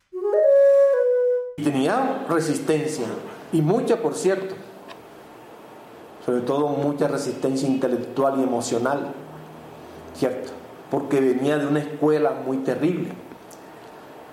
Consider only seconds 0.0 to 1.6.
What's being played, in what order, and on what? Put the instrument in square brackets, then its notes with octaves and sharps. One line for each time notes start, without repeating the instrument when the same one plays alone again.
[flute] F#4
G#4
D#5
C#5
B4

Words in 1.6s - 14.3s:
tenía resistencia, y mucha por cierto, sobre todo mucha resistencia intelectual y emocional, ¿cierto? Porque venía de una escuela muy terrible